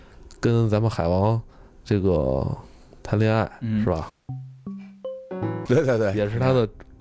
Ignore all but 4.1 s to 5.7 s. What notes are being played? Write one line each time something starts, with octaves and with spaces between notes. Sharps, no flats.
C3
G3
C5
F#3
A2 E3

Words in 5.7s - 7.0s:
对对对，也是他的